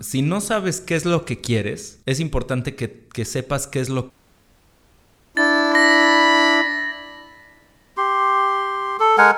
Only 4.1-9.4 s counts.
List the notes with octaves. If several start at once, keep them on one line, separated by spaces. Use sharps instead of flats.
D4 E4 A6
B5 A6 A#6
G4 C6
A4
G#3 A#4 F#5 G#5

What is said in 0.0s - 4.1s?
Si no sabes qué es lo que quieres, es importante que, sepas qué es lo